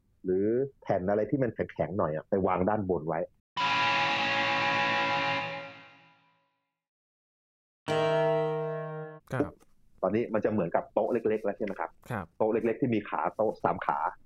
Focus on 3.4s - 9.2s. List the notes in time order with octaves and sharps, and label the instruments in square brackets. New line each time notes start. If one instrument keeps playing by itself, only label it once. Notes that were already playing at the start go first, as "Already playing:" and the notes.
[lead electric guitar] E3 C#4
[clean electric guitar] D#3 [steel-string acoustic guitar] A#4 E5